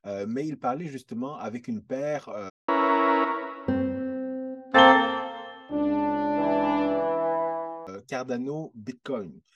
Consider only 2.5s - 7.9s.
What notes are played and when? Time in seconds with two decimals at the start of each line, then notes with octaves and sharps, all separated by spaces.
2.68 C#4 E4 A#4 B4
3.68 C4
4.74 A#3 C4 A4 A6 G7
5.71 C#2 D4
6.38 E3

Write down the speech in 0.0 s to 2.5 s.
mais il parlait justement avec une paire